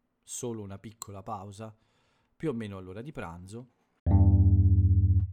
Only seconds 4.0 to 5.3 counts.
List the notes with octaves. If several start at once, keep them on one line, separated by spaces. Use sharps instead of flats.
E2 G2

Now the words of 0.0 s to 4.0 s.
solo una piccola pausa più o meno all'ora di pranzo,